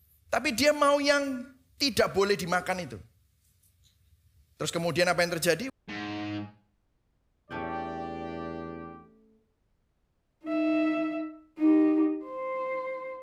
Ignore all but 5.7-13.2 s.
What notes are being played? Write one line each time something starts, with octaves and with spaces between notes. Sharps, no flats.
G#2
E2 A3 C#4 D4 G4 D5 G5
D#4 E5
D#4 G4
C5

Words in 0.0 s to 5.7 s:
tapi dia mau yang tidak boleh dimakan itu. Terus kemudian apa yang terjadi?